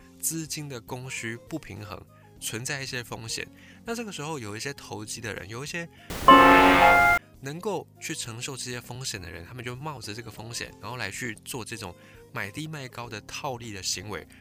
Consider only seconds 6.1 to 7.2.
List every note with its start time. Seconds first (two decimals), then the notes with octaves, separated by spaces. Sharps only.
6.28 F#2 F3 C#4 A4 C#5 C6
6.82 F5 G#5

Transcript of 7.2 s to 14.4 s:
能够去承受这些风险的人，他们就冒着这个风险，然后来去做这种买低卖高的套利的行为，